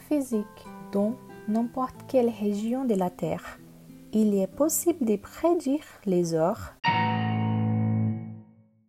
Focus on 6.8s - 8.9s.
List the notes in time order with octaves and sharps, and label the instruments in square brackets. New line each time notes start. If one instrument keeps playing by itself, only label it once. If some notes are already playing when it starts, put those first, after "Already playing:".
[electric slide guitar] A2 E3 F#5 A#5